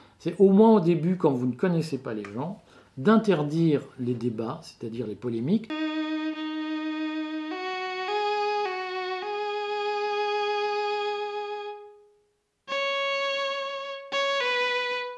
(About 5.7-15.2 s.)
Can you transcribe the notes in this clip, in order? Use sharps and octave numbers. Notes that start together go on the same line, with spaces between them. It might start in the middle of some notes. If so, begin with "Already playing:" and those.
Already playing: D#4
D#4
F#4
G#4
F#4
G#4
C#5
C#5
B4